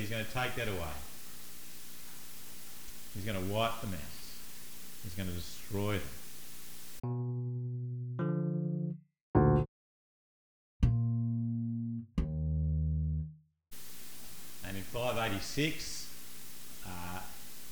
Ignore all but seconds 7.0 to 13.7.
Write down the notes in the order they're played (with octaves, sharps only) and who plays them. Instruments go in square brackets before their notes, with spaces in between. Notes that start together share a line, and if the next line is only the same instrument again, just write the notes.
[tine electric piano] B2
D3 F3
[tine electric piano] A1 A#2 [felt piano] D2
[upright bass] A#2
D#2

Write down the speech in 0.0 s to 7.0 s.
he's going to take that away. He's going to wipe them out. He's going to destroy them.